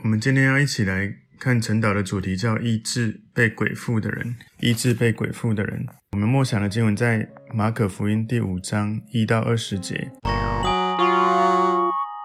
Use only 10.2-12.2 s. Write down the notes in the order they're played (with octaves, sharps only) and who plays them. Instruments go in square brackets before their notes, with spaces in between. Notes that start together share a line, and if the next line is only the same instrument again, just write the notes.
[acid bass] G1 [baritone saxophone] A#2 [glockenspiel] A#5 C#6 A#6
[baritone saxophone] F#3 [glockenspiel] G#5 D#6 F#7
[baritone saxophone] F#3 [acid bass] F4 [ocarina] C#6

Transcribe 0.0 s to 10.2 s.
我们今天要一起来看晨祷的主题，叫医治被鬼附的人。医治被鬼附的人。我们默想的经文在马可福音第五章一到二十节。